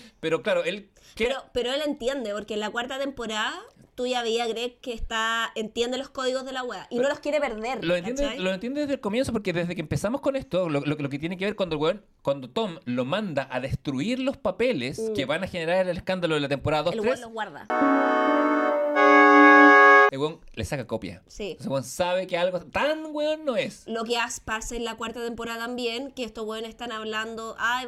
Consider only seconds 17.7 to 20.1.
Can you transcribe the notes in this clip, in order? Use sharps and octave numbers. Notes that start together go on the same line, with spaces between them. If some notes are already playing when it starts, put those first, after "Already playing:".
Already playing: B3 D#4 F#4 A4
C#4
D4
G#4 C#5 F#5